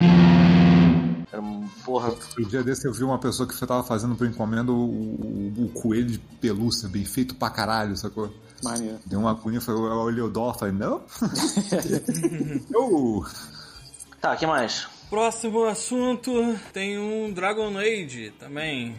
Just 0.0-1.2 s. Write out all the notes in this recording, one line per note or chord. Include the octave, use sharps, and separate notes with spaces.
D#2 F3